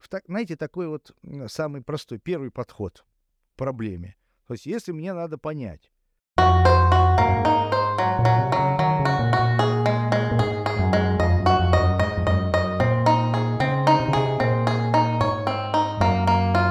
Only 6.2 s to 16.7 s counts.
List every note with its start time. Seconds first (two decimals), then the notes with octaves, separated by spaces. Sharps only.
6.38 F2 F#4
6.65 C5
6.92 F#4
7.18 G#2 A#3
7.28 F#2
7.37 G#2
7.45 D#4
7.72 C5
7.98 F#3
8.19 A#2
8.25 F#3
8.38 C3
8.52 F#3
8.59 C#3
8.79 D#3 F#3
8.99 C#3
9.05 F#4
9.19 A#2
9.33 F#4
9.39 A#2
9.59 G#4
9.86 G#3
10.12 G#3
10.31 A#2
10.39 G#2 G#4
10.66 G#4
10.79 F#2
10.93 G#3
11.20 F2 D#5
11.40 F#2
11.46 F#4
11.59 F2
11.73 D#5
11.79 F#2
11.99 G#2 D#5
12.17 F2
12.27 F#2 D#5
12.53 F#2 D#5
12.80 A#2 C4
13.06 D#4
13.34 G#4
13.60 C#3 C4
13.87 D#4
14.00 C3
14.08 C#3
14.13 C3 G#4
14.40 A#2 C4
14.67 G#4
14.94 D#4
15.20 G#2 C#5
15.47 C4
15.74 D#4
16.00 F#2 A#3
16.27 A#3
16.55 F4